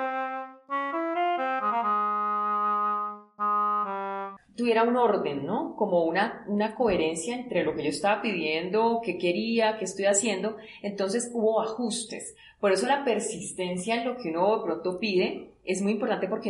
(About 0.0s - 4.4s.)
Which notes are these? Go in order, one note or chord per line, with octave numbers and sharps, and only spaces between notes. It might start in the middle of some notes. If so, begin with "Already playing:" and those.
Already playing: C4
C#4
E4
F4
C4
G#3
A#3
G#3
G#3
G3